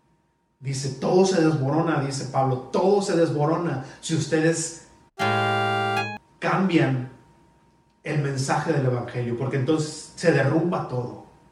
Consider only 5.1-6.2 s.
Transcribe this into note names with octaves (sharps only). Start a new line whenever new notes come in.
A2 G#3 G4 F5
G#5